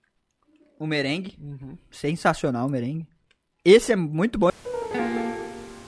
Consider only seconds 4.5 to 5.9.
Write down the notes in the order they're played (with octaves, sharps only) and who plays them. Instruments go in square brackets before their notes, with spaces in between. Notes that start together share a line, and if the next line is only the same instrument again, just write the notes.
[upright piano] B4
A#4
A4
G#4
[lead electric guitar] B3
[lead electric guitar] A#3 [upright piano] F4 G4
[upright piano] G4 A4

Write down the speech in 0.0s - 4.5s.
O merengue. Sensacional o merengue. Esse é muito bom.